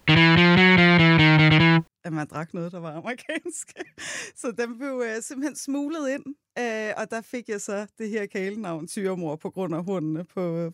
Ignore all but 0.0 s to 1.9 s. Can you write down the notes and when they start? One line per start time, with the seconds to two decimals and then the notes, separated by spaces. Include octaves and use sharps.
0.09 D#3
0.16 E3
0.37 F3
0.57 F#3
0.78 F3
0.99 E3
1.19 D#3
1.39 D#3
1.51 D#3
1.60 E3